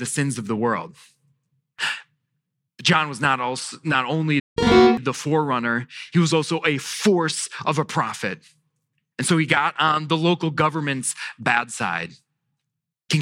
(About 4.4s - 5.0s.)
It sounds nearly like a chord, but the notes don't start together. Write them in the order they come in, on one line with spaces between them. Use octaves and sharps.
A#4 B3 A#3 F#4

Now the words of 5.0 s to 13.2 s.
the forerunner, he was also a force of a prophet. And so he got on the local government's bad side. King